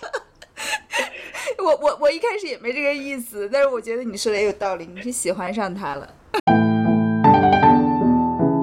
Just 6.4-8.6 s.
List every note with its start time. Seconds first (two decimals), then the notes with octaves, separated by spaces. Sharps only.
6.47 A2 E3 G5
6.85 A2 E3
7.24 G2 D3 A5
7.34 G5
7.43 F#5
7.53 G5
7.62 E2 D3 A5
8.01 E2 B2
8.39 C#3 E3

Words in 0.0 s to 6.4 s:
我我我一开始也没这个意思，但是我觉得你说的也有道理，你是喜欢上他了。